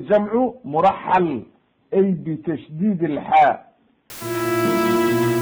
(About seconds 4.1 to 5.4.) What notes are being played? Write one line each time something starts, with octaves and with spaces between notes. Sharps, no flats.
A#2 E4
A#2
A#3
A#2
B2